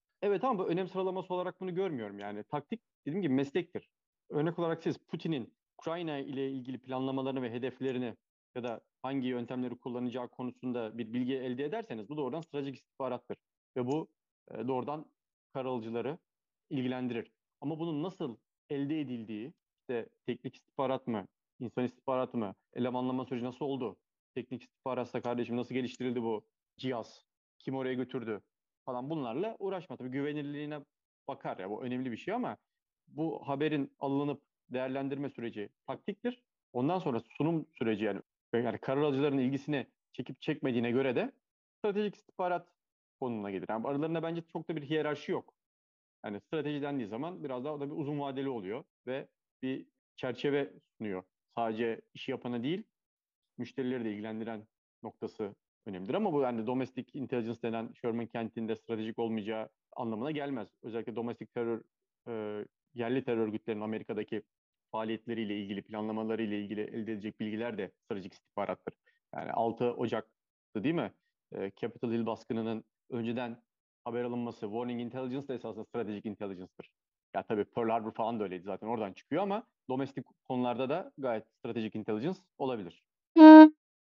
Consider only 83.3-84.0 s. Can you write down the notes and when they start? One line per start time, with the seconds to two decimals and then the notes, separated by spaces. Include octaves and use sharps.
83.36 E4
83.40 D#4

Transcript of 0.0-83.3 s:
Evet ama bu önem sıralaması olarak bunu görmüyorum yani. Taktik dediğim gibi meslektir. Örnek olarak siz Putin'in Ukrayna ile ilgili planlamalarını ve hedeflerini ya da hangi yöntemleri kullanacağı konusunda bir bilgi elde ederseniz bu doğrudan stratejik istihbarattır. Ve bu e, doğrudan karar alıcıları ilgilendirir. Ama bunun nasıl elde edildiği, işte teknik istihbarat mı, insan istihbaratı mı, elemanlama süreci nasıl oldu, teknik istihbaratsa kardeşim nasıl geliştirildi bu cihaz, kim oraya götürdü falan bunlarla uğraşma. Tabii güvenilirliğine bakar ya bu önemli bir şey ama bu haberin alınıp değerlendirme süreci taktiktir. Ondan sonra sunum süreci yani yani karar alıcıların ilgisini çekip çekmediğine göre de stratejik istihbarat konumuna gelir. Yani aralarında bence çok da bir hiyerarşi yok. Yani strateji dendiği zaman biraz daha da bir uzun vadeli oluyor ve bir çerçeve sunuyor. Sadece işi yapana değil, müşterileri de ilgilendiren noktası önemlidir. Ama bu yani domestic intelligence denen Sherman Kent'in stratejik olmayacağı anlamına gelmez. Özellikle domestik terör, e, yerli terör örgütlerinin Amerika'daki faaliyetleriyle ilgili, planlamalarıyla ilgili elde edilecek bilgiler de stratejik istihbarattır. Yani 6 Ocak'tı değil mi? E, Capitol Hill baskınının önceden haber alınması, warning intelligence de esasında stratejik intelligence'dır. Ya tabii Pearl Harbor falan da öyleydi zaten oradan çıkıyor ama domestik konularda da gayet stratejik intelligence olabilir.